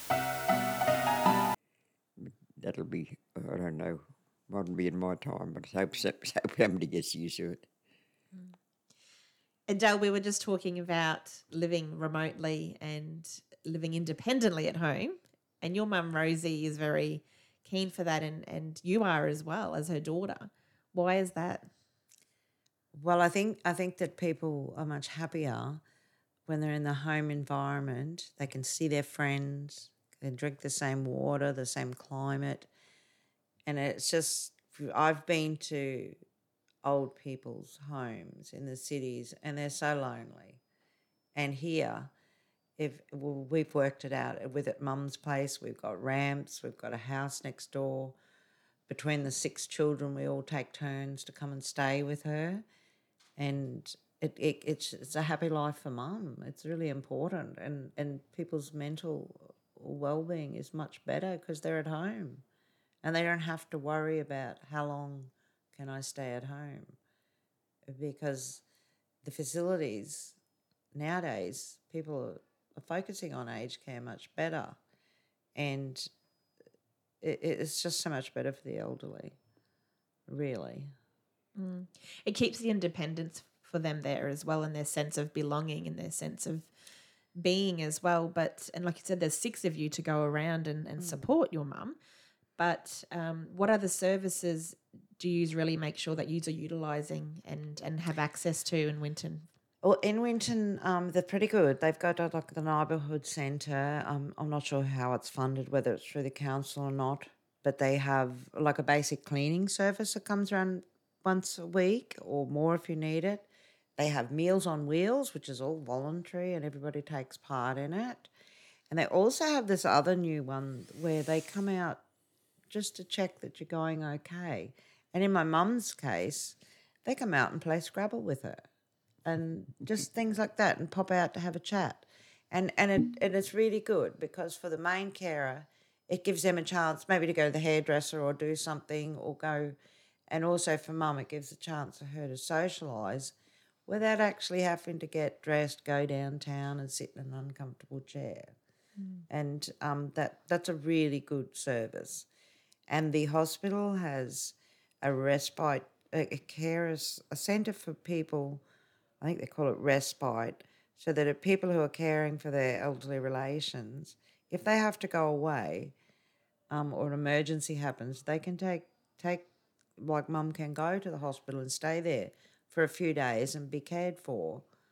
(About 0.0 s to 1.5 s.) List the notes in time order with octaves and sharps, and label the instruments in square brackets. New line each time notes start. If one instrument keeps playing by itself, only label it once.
[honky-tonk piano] C2 E5 F#5
B2 G3 E5 F#5
F#5
C2 D#5 F5
G#5 A#5
B2 G3 A5 B5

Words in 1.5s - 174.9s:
But that'll be, I don't know, won't be in my time, but I hope, hope somebody gets used to it. Adele, we were just talking about living remotely and living independently at home. And your mum, Rosie, is very keen for that, and, and you are as well as her daughter. Why is that? Well, I think I think that people are much happier when they're in the home environment. They can see their friends, they drink the same water, the same climate, and it's just I've been to old people's homes in the cities, and they're so lonely. And here, if well, we've worked it out with at Mum's place, we've got ramps, we've got a house next door. Between the six children, we all take turns to come and stay with her. And it, it it's it's a happy life for mum. It's really important, and and people's mental well being is much better because they're at home, and they don't have to worry about how long can I stay at home, because the facilities nowadays people are focusing on aged care much better, and it, it's just so much better for the elderly, really. It keeps the independence for them there as well, and their sense of belonging and their sense of being as well. But and like you said, there's six of you to go around and, and support your mum. But um, what other services do you really make sure that you are utilising and and have access to in Winton? Well, in Winton, um, they're pretty good. They've got uh, like the neighbourhood centre. Um, I'm not sure how it's funded, whether it's through the council or not, but they have like a basic cleaning service that comes around once a week or more if you need it. They have Meals on Wheels, which is all voluntary and everybody takes part in it. And they also have this other new one where they come out just to check that you're going okay. And in my mum's case, they come out and play Scrabble with her and just things like that and pop out to have a chat. And and it and it's really good because for the main carer, it gives them a chance maybe to go to the hairdresser or do something or go and also for mum it gives a chance for her to socialise without actually having to get dressed, go downtown and sit in an uncomfortable chair. And um, that that's a really good service. And the hospital has a respite, a, a care, a centre for people, I think they call it respite, so that if people who are caring for their elderly relations, if they have to go away um, or an emergency happens, they can take, take like mum can go to the hospital and stay there for a few days and be cared for